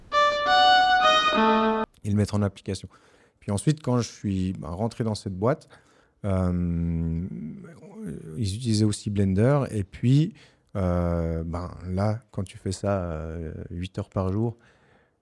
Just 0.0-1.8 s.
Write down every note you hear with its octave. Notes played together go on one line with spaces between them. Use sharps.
D5
F#5
D#5 D#6
A3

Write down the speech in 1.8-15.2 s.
et le mettre en application. Puis ensuite, quand je suis ben, rentré dans cette boîte, ils utilisaient aussi Blender. Et puis, euh, ben, là, quand tu fais ça euh, 8 heures par jour,